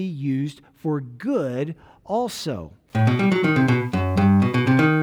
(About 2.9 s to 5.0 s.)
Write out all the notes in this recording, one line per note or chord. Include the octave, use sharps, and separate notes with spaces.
A2
B2
G3
F#3
D#3
C3
B2
F#2
G2
B2
B2
C3
D#3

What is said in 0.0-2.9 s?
used for good also.